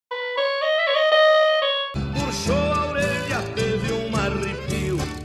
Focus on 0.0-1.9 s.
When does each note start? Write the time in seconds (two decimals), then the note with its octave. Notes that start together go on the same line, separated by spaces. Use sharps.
0.11 B4
0.37 C#5
0.62 D#5
0.78 E5
0.87 C#5
0.95 D#5
1.12 D#5
1.62 C#5